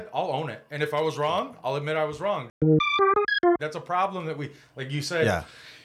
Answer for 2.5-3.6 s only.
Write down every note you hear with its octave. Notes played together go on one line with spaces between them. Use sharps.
D#3
D6
G4
G#4
G#6
F4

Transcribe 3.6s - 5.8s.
That's a problem that we, like you said, Yeah.